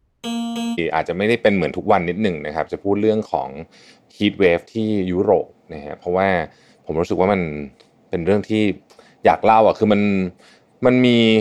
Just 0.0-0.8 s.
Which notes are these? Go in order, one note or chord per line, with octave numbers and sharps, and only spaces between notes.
A#3
A#3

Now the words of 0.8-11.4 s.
อาจจะไม่ได้เป็นเหมือนทุกวันนิดหนึ่งนะครับ จะพูดเรื่องของ heat wave ที่ยุโรปนะฮะ เพราะว่า ผมรู้สึกว่ามันเป็นเรื่องที่อยากเล่าอะ คือมันมันมี